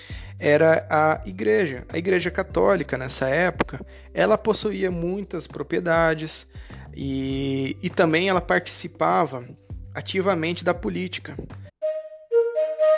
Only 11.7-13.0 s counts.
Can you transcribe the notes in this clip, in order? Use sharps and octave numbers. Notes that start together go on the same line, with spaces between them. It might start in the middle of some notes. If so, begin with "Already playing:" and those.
D#5
A#4
D#5
D#5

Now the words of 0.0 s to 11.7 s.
era a igreja. A igreja católica, nessa época, ela possuía muitas propriedades e, e também ela participava ativamente da política.